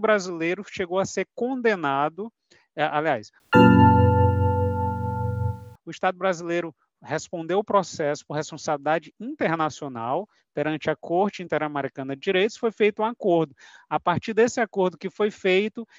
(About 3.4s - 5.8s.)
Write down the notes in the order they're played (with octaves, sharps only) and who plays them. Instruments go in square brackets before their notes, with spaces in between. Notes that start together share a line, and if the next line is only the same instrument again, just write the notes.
[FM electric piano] F#2 A#2 B4 A5 F6